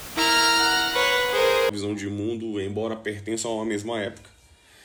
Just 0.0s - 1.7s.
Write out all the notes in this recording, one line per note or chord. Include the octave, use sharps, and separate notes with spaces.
E4 A#4 A#5 F6
F#5
B4 C#5
G#4 A#4 C5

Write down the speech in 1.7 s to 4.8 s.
visão de mundo, embora pertença a uma mesma época.